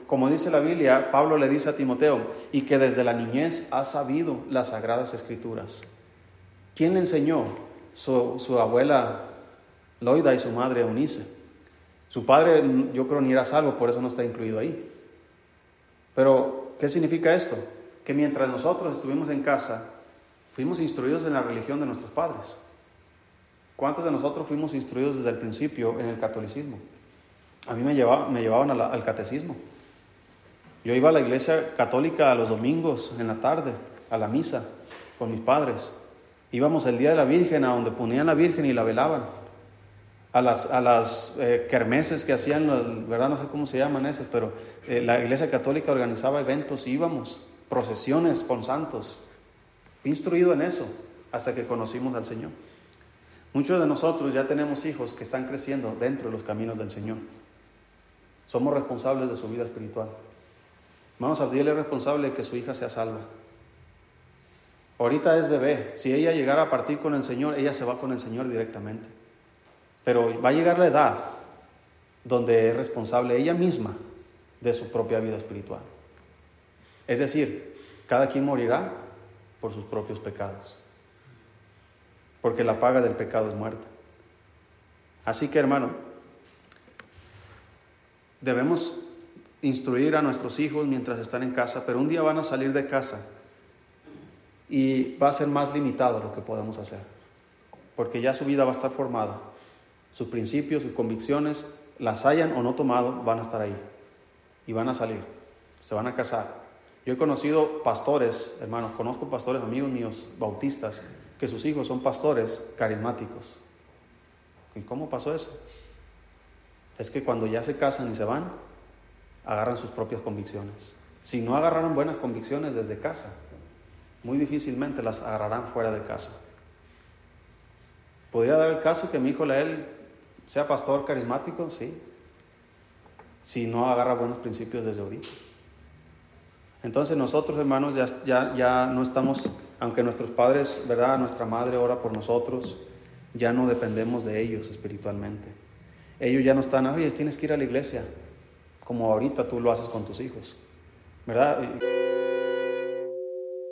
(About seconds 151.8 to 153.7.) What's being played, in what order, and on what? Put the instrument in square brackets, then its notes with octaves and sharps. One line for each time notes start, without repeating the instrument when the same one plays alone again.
[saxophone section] C3 B4 [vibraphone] F#4 C5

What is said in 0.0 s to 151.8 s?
como dice la Biblia, Pablo le dice a Timoteo, y que desde la niñez ha sabido las sagradas escrituras. ¿Quién le enseñó? Su, abuela Loida y su madre Eunice. Su padre yo creo ni era salvo, por eso no está incluido ahí. Pero, ¿qué significa esto? Que mientras nosotros estuvimos en casa, fuimos instruidos en la religión de nuestros padres. ¿Cuántos de nosotros fuimos instruidos desde el principio en el catolicismo? A mí me llevaban al catecismo. Yo iba a la iglesia católica a los domingos en la tarde, a la misa, con mis padres. Íbamos el día de la Virgen, a donde ponían la Virgen y la velaban. A las, a las eh, kermeses que hacían, ¿verdad? No sé cómo se llaman esas, pero eh, la iglesia católica organizaba eventos, íbamos, procesiones con santos. Fui instruido en eso hasta que conocimos al Señor. Muchos de nosotros ya tenemos hijos que están creciendo dentro de los caminos del Señor. Somos responsables de su vida espiritual. Vamos a es responsable de que su hija sea salva. Ahorita es bebé. Si ella llegara a partir con el Señor, ella se va con el Señor directamente. Pero va a llegar la edad donde es responsable ella misma de su propia vida espiritual. Es decir, cada quien morirá por sus propios pecados porque la paga del pecado es muerte. Así que hermano, debemos instruir a nuestros hijos mientras están en casa, pero un día van a salir de casa y va a ser más limitado lo que podemos hacer, porque ya su vida va a estar formada, sus principios, sus convicciones, las hayan o no tomado, van a estar ahí y van a salir, se van a casar. Yo he conocido pastores, hermanos, conozco pastores, amigos míos, bautistas, que sus hijos son pastores carismáticos. ¿Y cómo pasó eso? Es que cuando ya se casan y se van, agarran sus propias convicciones. Si no agarraron buenas convicciones desde casa, muy difícilmente las agarrarán fuera de casa. ¿Podría dar el caso que mi hijo Lael sea pastor carismático? Sí. Si no agarra buenos principios desde ahorita. Entonces nosotros, hermanos, ya, ya, ya no estamos, aunque nuestros padres, ¿verdad? Nuestra madre ora por nosotros, ya no dependemos de ellos espiritualmente. Ellos ya no están, oye, tienes que ir a la iglesia, como ahorita tú lo haces con tus hijos. ¿Verdad?